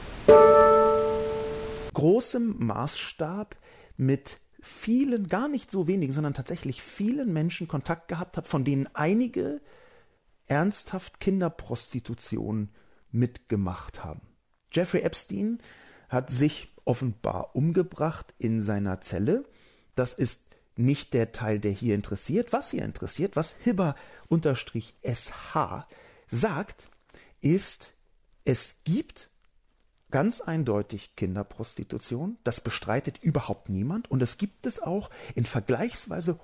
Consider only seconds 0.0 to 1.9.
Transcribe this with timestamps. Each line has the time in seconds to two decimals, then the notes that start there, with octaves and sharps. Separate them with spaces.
0.29 A4 D5